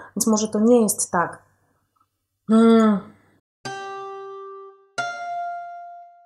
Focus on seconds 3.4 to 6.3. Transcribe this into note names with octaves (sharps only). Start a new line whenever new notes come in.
G4
F5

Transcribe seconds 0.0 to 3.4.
Więc może to nie jest tak, mm,